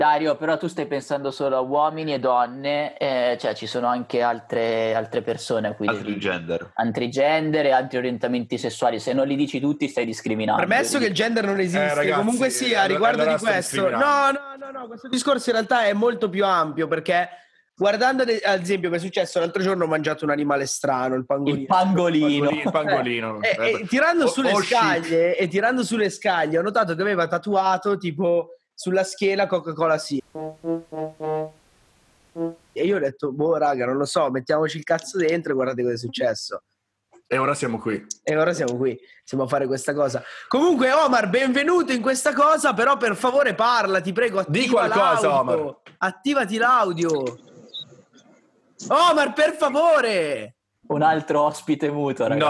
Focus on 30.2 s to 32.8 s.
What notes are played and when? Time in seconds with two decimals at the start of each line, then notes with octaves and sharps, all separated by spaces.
30.35 D#3
30.64 E3
30.92 D#3
31.21 D#3
32.36 E3